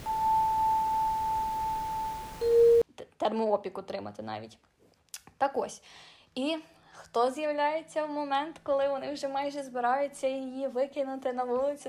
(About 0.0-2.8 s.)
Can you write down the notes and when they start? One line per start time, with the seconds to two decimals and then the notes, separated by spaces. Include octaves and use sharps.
0.06 A5
2.41 A#4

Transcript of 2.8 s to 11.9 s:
термоопік отримати навіть. Так ось. І хто з'являється в момент, коли вони вже майже збираються її викинути на вулицю?